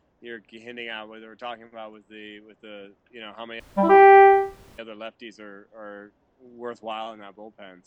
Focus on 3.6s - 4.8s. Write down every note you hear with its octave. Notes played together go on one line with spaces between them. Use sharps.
G3
E4
G4